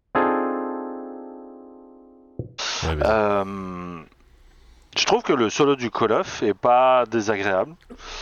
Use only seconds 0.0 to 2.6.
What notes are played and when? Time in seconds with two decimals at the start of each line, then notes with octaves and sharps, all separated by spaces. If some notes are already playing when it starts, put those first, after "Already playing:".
0.15 C4 D4 D#4 F4 G#4 A4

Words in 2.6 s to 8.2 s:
Ouais, je trouve que le solo du Call of est pas désagréable.